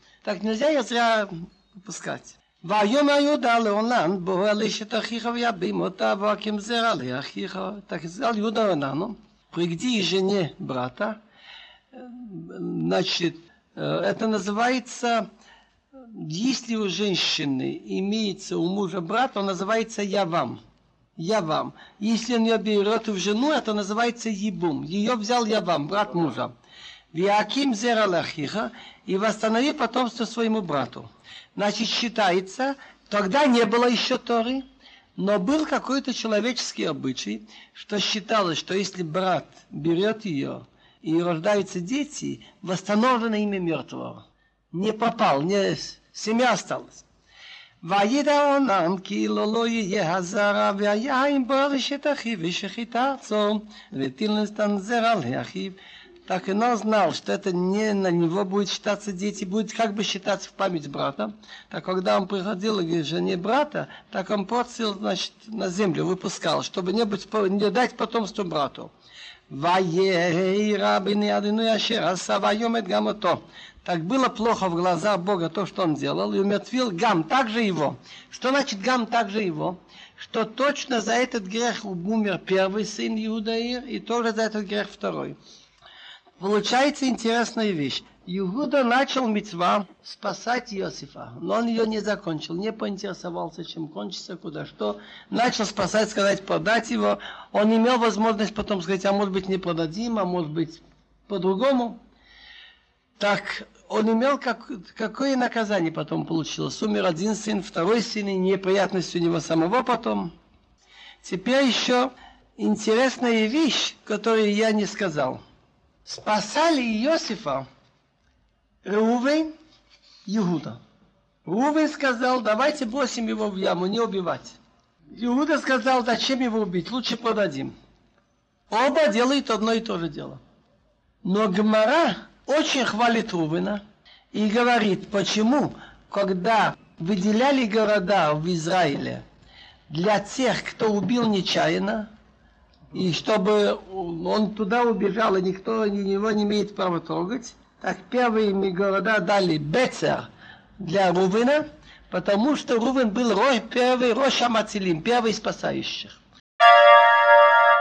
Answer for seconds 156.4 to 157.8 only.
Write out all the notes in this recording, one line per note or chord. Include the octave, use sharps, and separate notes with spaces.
D5 E5 F5 A#5 G#6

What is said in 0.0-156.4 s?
Так нельзя я зря упускать. והיום יהודה לעולם בוא על אשת אחיך ויבים אותה והקים זרע לאחיך. Так сказал Иуда Онану, пригди жене брата, значит, это называется, если у женщины имеется у мужа брат, он называется я вам. Я вам. Если он ее берет в жену, это называется ебум. Ее взял я вам, брат мужа. Виаким зера лахиха и восстанови потомство своему брату. Значит, считается, тогда не было еще Торы, но был какой-то человеческий обычай, что считалось, что если брат берет ее и рождаются дети, восстановлено имя мертвого. Не попал, не семья осталась. וידע עונן כי לא לא יהיה הזרע והיין בו רשת אחיו ושחית ארצו ותילנסתן זרע לאחיו так и он знал, что это не на него будет считаться дети, будет как бы считаться в память брата. Так когда он приходил к жене брата, так он портил, значит, на землю выпускал, чтобы не, быть, не дать потомству брату. Ваехей рабины адынуяшера савайомет гамото. Так было плохо в глаза Бога то, что он делал, и умертвил гам, также его. Что значит гам, также его? Что точно за этот грех умер первый сын Иудаир, и тоже за этот грех второй. Получается интересная вещь. Иуда начал мецва спасать Иосифа, но он ее не закончил, не поинтересовался, чем кончится, куда что. Начал спасать, сказать, продать его. Он имел возможность потом сказать, а может быть не продадим, а может быть по-другому. Так он имел как, какое наказание потом получилось. Умер один сын, второй сын, и неприятность у него самого потом. Теперь еще интересная вещь, которую я не сказал– спасали Иосифа Реувен, Иуда. Рувен сказал, давайте бросим его в яму, не убивать. Иуда сказал, зачем его убить, лучше продадим. Оба делают одно и то же дело. Но Гмара очень хвалит Рувена и говорит, почему, когда выделяли города в Израиле для тех, кто убил нечаянно, и чтобы он туда убежал, и никто его не имеет права трогать, так первые города дали Бецер для Рувена, потому что Рувен был рой, первый Роша Мацилим, первый спасающих.